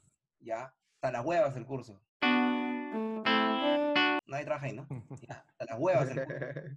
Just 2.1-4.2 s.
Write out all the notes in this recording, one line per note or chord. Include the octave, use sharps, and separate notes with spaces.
B3 D4 F#4
A3
A3 C4 E4
D4
D4 F#4